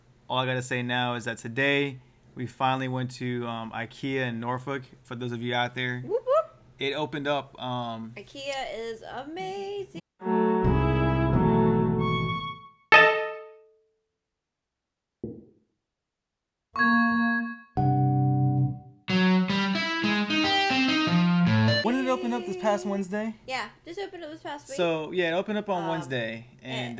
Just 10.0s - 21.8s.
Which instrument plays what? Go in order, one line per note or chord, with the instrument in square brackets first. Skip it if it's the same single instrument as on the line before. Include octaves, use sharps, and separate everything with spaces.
[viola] F#3 A3
[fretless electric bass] C2 G#2 [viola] E4 G#4
[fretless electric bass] G#1 B2 E3 [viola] F#3 A3
[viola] C#6
[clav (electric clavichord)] A4 D#5 A5
[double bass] A#3 [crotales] C#6 G#6
[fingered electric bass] G2 [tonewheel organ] C3 [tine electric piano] F#5
[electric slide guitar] F#3
G3
E4
G#3
D#4
G4
C4
D#4
F3
A2
D5